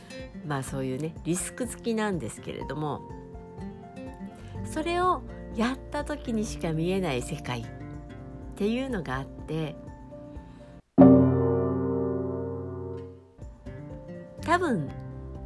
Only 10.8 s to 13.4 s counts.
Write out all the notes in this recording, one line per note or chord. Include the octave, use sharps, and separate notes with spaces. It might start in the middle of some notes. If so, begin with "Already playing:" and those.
F#2 C3 D5